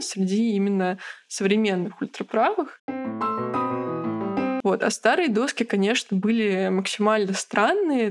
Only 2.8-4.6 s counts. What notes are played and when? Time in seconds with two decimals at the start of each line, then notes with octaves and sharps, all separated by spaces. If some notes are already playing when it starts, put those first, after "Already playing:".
2.88 C4
3.05 A2
3.21 A3 C6 E6
3.37 B2
3.54 C4 B5 D#6
3.70 B2
3.87 E3
4.04 A2
4.21 G3
4.37 C4